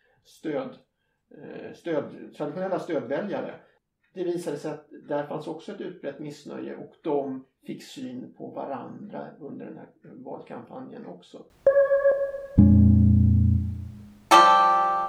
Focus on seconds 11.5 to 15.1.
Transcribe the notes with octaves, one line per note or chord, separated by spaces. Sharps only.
C#5
F2 A#2 G#3 D4
F3 G3 G4 A4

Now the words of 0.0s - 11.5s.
stöd, Eh, stöd, traditionella stödväljare. Det visade sig att där fanns också ett utbrett missnöje och de fick syn på varandra under den här valkampanjen också.